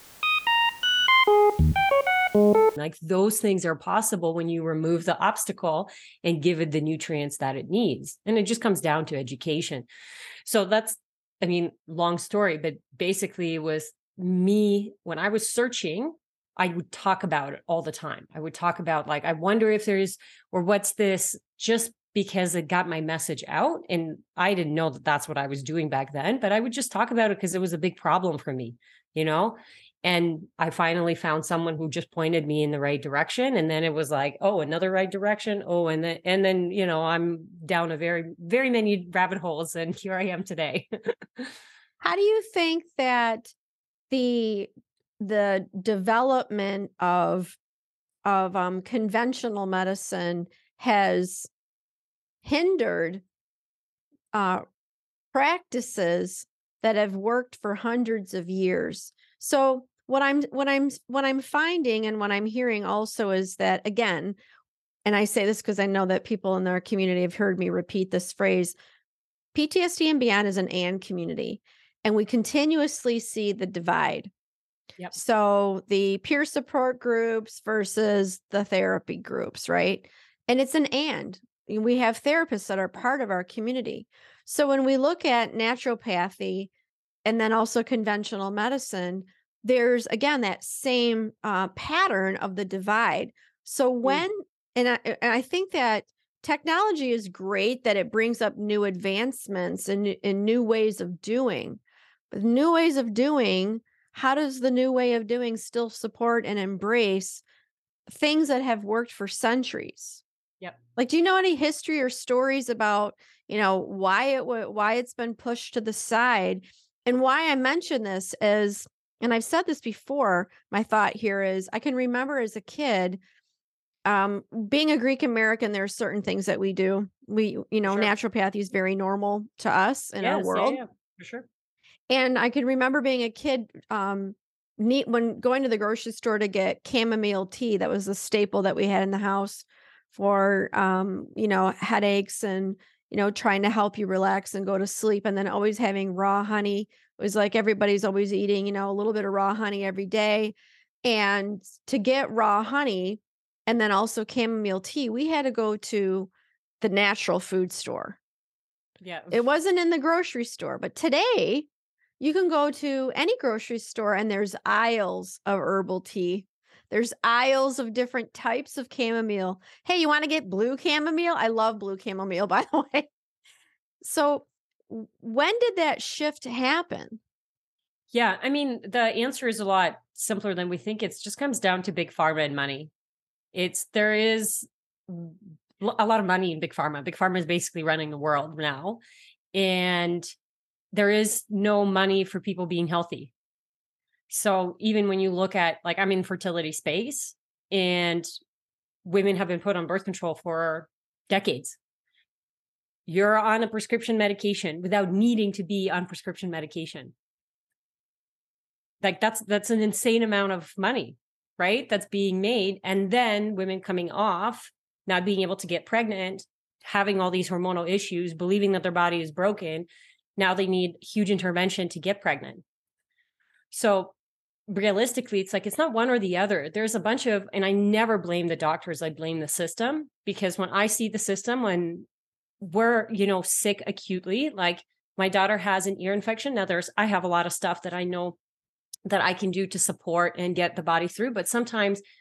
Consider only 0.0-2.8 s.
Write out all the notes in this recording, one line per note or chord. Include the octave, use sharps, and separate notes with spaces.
D#6
A#5
F#6
C6
G#4
D#2
G5
C#5
F#5
G#3
A4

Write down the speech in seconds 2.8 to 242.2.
Like those things are possible when you remove the obstacle and give it the nutrients that it needs. And it just comes down to education. So that's, I mean, long story, but basically it was me when I was searching. I would talk about it all the time. I would talk about like, I wonder if there's, or what's this just because it got my message out. And I didn't know that that's what I was doing back then, but I would just talk about it because it was a big problem for me, you know? And I finally found someone who just pointed me in the right direction. And then it was like, oh, another right direction. Oh, and then, and then, you know, I'm down a very, very many rabbit holes. And here I am today. How do you think that the, the development of, of um, conventional medicine has hindered uh, practices that have worked for hundreds of years. So what i'm what i'm what i'm finding and what i'm hearing also is that again and i say this because i know that people in our community have heard me repeat this phrase ptsd and beyond is an and community and we continuously see the divide Yep. So the peer support groups versus the therapy groups, right? And it's an and. We have therapists that are part of our community. So when we look at naturopathy and then also conventional medicine, there's again that same uh, pattern of the divide. So mm. when, and, I, and I think that technology is great that it brings up new advancements and, and new ways of doing. But new ways of doing, how does the new way of doing still support and embrace things that have worked for centuries? Yep. Like, do you know any history or stories about, you know, why it why it's been pushed to the side? And why I mention this is and I've said this before, my thought here is I can remember as a kid, um, being a Greek American, there are certain things that we do. We, you know, sure. naturopathy is very normal to us in yes, our world. Yeah, for sure. And I can remember being a kid, um, neat when going to the grocery store to get chamomile tea. That was a staple that we had in the house for, um, you know, headaches and you know, trying to help you relax and go to sleep, and then always having raw honey it was like everybody's always eating, you know, a little bit of raw honey every day. And to get raw honey and then also chamomile tea, we had to go to the natural food store. Yeah. It wasn't in the grocery store, but today you can go to any grocery store and there's aisles of herbal tea. There's aisles of different types of chamomile. Hey, you want to get blue chamomile? I love blue chamomile, by the way. So, when did that shift happen? Yeah, I mean, the answer is a lot simpler than we think. It just comes down to big pharma and money. It's there is a lot of money in big pharma. Big pharma is basically running the world now. And there is no money for people being healthy. So even when you look at like I'm in fertility space and women have been put on birth control for decades. You're on a prescription medication without needing to be on prescription medication. Like that's that's an insane amount of money, right? That's being made and then women coming off, not being able to get pregnant, having all these hormonal issues, believing that their body is broken, now they need huge intervention to get pregnant. So realistically, it's like it's not one or the other. There's a bunch of, and I never blame the doctors, I blame the system because when I see the system, when we're, you know, sick acutely, like my daughter has an ear infection. Now there's, I have a lot of stuff that I know that I can do to support and get the body through, but sometimes